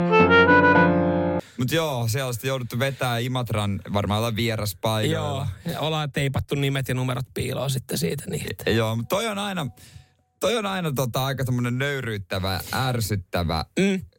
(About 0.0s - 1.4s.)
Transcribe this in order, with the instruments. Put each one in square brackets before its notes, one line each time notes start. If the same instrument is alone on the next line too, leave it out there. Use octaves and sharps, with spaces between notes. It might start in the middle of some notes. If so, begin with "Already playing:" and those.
Already playing: [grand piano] F3
[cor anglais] A4
[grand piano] F#2
[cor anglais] A#4
[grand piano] D3 [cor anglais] B4
[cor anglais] B4
[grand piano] F3 [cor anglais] B4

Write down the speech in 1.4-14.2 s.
Mutta joo, siellä on sitten jouduttu vetää Imatran varmaan olla Joo, vieraspaikalla. ja ollaan teipattu nimet ja numerot piiloon sitten siitä. Niin. että- Joo, mutta toi on aina, toi on aina tota, aika tämmönen nöyryyttävä, ärsyttävä Mm.